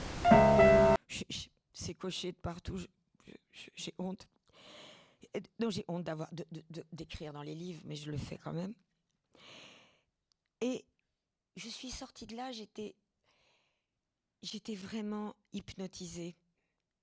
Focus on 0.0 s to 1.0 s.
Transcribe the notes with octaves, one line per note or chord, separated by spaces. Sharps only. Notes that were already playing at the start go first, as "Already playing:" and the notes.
F5
C#2 E5
G3 E5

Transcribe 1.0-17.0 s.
C'est coché de partout. J'ai honte. Non, j'ai honte d'avoir d'écrire dans les livres, mais je le fais quand même. Et je suis sortie de là, j'étais j'étais vraiment hypnotisée